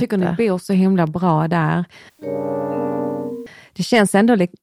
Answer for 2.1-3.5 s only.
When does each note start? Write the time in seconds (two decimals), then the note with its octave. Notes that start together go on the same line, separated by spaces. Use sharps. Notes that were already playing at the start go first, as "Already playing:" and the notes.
2.22 G2 C#3 D4 G4 A#4 C#5
2.70 B3 C4 A#4